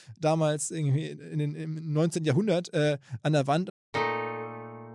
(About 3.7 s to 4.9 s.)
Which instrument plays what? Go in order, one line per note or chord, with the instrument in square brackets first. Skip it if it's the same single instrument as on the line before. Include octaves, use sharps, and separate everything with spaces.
[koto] A#2 A3 D#4